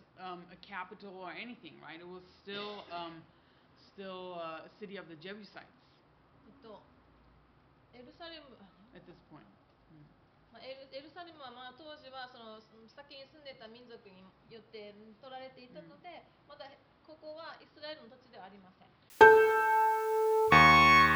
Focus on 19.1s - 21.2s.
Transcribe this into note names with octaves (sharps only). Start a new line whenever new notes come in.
A4 G6
D#2 C#6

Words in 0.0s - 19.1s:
um, a capital or anything, right? It was still um, still uh, a city of the Jebusites えっと エルサレムあ at this point. まあ、エルエルサレムはまあ当時はその先に住んでた民族によって取られていたので、まだここはイスラエルの土地ではありません